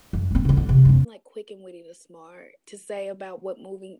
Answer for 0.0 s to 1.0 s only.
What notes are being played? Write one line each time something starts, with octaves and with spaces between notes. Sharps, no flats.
F#2
G#1 C4
C#3 E4
D3
C3
E1 F#2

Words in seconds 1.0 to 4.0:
like quick and witty to smart to say about what moving